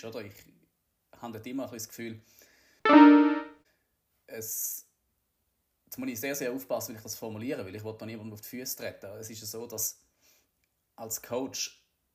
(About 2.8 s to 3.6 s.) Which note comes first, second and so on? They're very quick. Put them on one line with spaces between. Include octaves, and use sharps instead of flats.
A4 D4 D#4 A#4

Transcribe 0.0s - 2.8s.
Oder? Ich, habe dort immer das Gefühl,